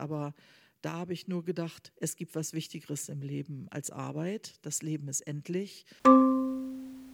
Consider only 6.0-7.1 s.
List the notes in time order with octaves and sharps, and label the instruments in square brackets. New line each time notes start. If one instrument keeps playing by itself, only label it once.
[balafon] C4 C5 C6 D6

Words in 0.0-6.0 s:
Aber da habe ich nur gedacht, es gibt was Wichtigeres im Leben als Arbeit. Das Leben ist endlich.